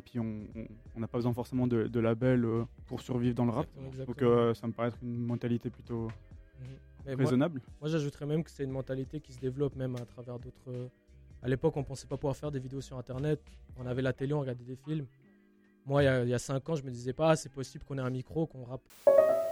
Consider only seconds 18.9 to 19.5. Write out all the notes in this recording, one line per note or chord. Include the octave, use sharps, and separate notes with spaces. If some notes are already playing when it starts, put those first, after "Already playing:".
C#5
D#5
E5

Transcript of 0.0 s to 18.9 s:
puis on n'a pas besoin forcément de, de label euh, pour survivre dans le rap. Exactement. Exactement. Donc euh, ça me paraît être une mentalité plutôt Mhm. Moi, raisonnable. moi, j'ajouterais même que c'est une mentalité qui se développe même à travers d'autres. euh, À l'époque, on pensait pas pouvoir faire des vidéos sur Internet. On avait la télé, on regardait des films. Moi, il y a- il y, a 5 ans, je me disais pas, ah, c'est possible qu'on ait un micro, qu'on rappe.